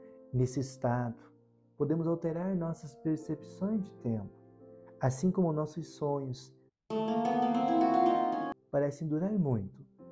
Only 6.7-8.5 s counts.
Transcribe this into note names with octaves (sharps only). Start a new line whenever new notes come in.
A3
A#3
B3
A#3
C4
E4
F#4
F4
D#4
C#4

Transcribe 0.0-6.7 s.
Nesse estado, podemos alterar nossas percepções de tempo, assim como nossos sonhos